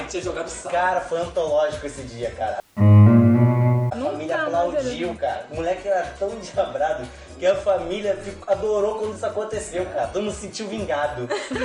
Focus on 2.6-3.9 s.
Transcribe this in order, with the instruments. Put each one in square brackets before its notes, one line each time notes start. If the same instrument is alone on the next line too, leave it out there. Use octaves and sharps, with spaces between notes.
[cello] G#2
A#2
B2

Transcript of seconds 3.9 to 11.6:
A Nunca família mais aplaudiu, cara. O moleque era tão diabrado que a família ficou- adorou quando isso aconteceu, cara. Todo mundo se sentiu vingado.